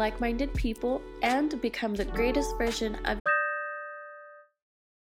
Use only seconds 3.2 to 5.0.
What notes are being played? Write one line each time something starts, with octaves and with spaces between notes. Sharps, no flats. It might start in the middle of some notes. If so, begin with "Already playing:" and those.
D5 D#6 G6 A6 A#6 E7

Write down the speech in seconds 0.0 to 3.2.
like minded people, and become the greatest version of